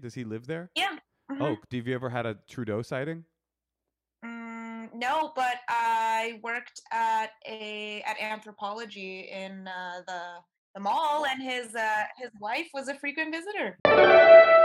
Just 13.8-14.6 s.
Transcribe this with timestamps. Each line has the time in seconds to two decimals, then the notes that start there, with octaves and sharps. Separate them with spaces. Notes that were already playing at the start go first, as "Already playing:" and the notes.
13.85 D5
13.91 A4
13.97 F#4
14.04 G5
14.10 E5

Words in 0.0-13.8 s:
Does he live there? yeah. mhm. Oh, have you ever had a Trudeau sighting? Mm, no, but I worked at a at Anthropologie in uh, the the mall, and his uh, his wife was a frequent visitor.